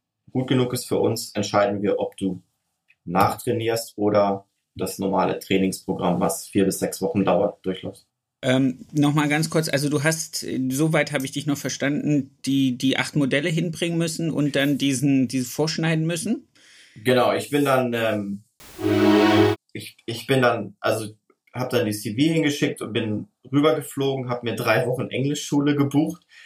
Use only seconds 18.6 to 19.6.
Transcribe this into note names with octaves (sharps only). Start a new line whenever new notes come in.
G#2 G#3 D#4 E4 F#4